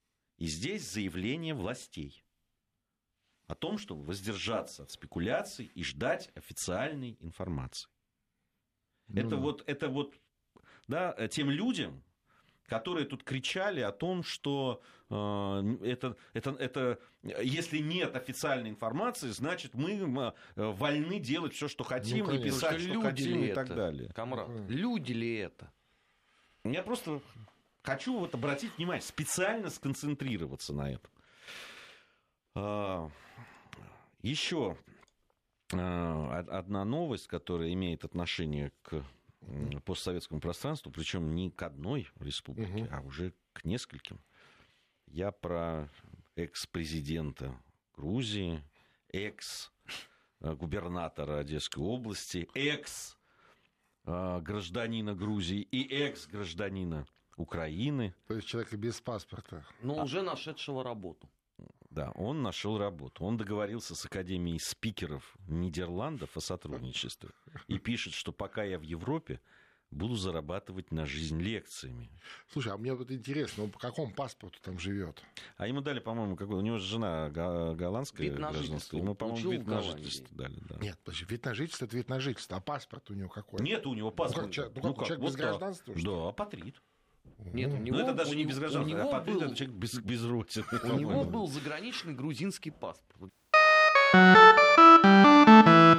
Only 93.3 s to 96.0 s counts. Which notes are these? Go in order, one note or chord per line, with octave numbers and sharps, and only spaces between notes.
D#5
C#5
F#3
A4
D5
E4
G3
D4
A3
E3